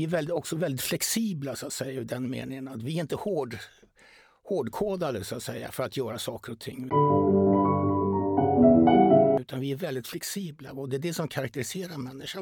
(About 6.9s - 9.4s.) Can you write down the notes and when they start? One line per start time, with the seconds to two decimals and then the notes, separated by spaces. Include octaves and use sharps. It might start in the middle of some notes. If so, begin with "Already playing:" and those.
6.91 D3 B5
7.10 G2
7.27 G3
7.46 G2
7.53 B5
7.64 D3 C#6
7.82 G2
7.88 B5
8.01 G3
8.13 A#5
8.19 G2
8.37 C#3 F#5
8.56 E2
8.62 E5
8.74 E3
8.87 F#5
8.92 G3
9.10 C#3 E5